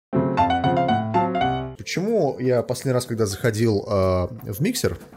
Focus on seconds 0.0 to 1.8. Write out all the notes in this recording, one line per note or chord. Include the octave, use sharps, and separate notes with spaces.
C#3 F#3 A3 C4
F2 F5 A5
F#5
C#3 F3 C4 F#5
F5
A2 F#5
F#3 C4 F5 A5
F5
C2 F#5